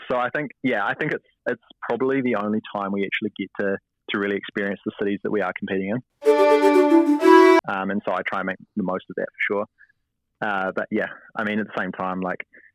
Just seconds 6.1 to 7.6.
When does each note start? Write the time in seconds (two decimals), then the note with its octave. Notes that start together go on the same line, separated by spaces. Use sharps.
6.26 D4 A4
6.38 G4
6.50 A4
6.62 G4
6.74 F#4
6.90 E4
7.06 D4
7.22 E4 F#4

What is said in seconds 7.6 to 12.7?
Um, and so I try and make the most of that for sure. Uh, but yeah, I mean, at the same time, like